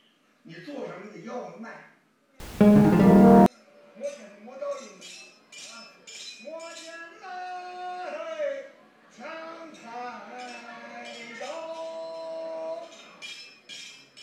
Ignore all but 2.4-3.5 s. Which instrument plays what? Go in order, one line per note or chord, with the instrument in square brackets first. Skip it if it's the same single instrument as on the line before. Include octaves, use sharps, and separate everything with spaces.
[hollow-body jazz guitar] G#3
D3
D#3
F3
[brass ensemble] F2 D#3 A#3 F4 [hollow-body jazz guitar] G3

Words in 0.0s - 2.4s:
你做什么你得吆喝卖。